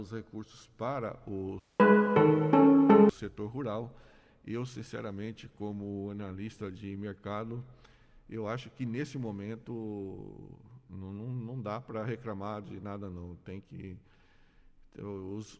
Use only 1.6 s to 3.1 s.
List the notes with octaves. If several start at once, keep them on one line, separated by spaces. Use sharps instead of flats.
G#3 B4
D#3 A4
C#4 A4
G#3 A4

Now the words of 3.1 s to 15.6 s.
setor rural. Eu, sinceramente, como analista de mercado, eu acho que nesse momento não, não, não dá para reclamar de nada, não. Tem que. Os,